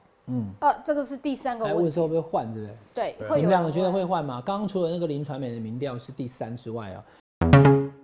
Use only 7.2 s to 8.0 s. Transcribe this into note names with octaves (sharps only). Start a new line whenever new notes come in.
E2
C#3
C#3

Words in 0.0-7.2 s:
嗯，呃，这个是第三个问题。还问说会不会换，对不对？对，你们两个觉得问会换吗？刚刚除了那个林传美的民调是第三之外啊，